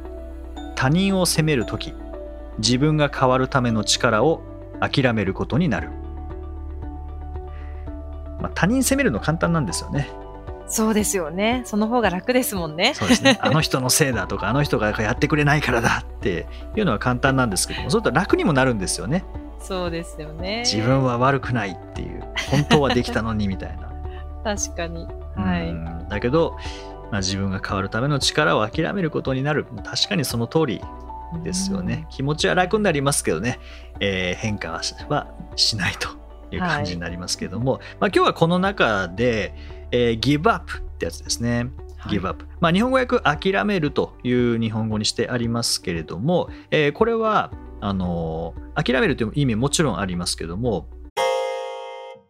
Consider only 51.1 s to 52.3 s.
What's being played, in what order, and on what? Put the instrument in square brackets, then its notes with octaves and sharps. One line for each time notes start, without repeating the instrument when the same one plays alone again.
[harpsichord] G#4 A#4 C5 C#5 F5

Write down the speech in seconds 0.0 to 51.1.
他人を責めるとき、自分が変わるための力を諦めることになる。まあ、他人責めるの簡単なんですよね。そうですよね。その方が楽ですもんね。そうですね。あの人のせいだとか、あの人がやってくれないからだっていうのは簡単なんですけども、そうすると楽にもなるんですよね。そうですよね。自分は悪くないっていう、本当はできたのにみたいな。確かに。はい、だけど、まあ、自分が変わるための力を諦めることになる。確かにその通りですよね、気持ちは楽になりますけどね、えー、変化はしないという感じになりますけども、はい、まあ、今日はこの中で、えー、give up ってやつですね。give up、まあ、日本語訳諦めるという日本語にしてありますけれども、えー、これはあの諦めるという意味もちろんありますけども